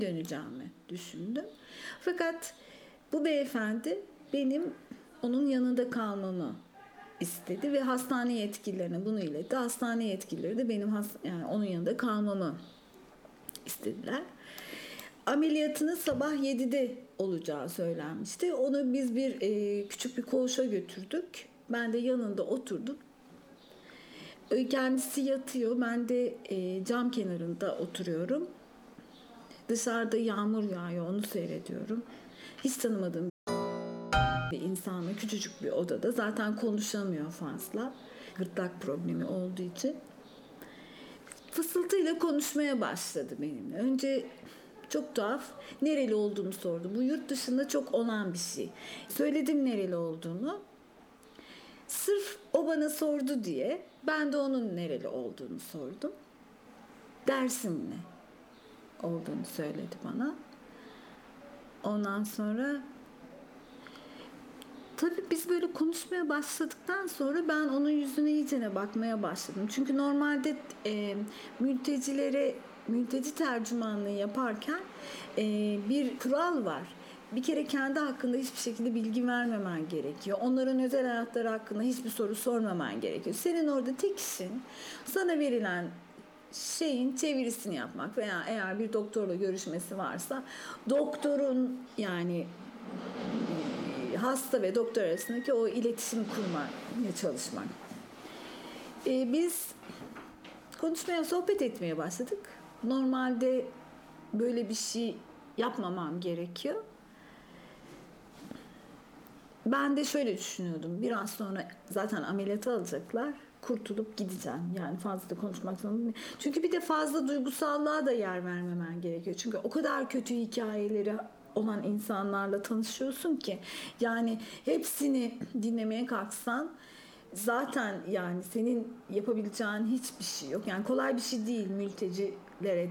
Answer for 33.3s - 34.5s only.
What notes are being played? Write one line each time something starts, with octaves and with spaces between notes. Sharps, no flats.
A#1 D5 B5
C3 E3 D#5 G5 F6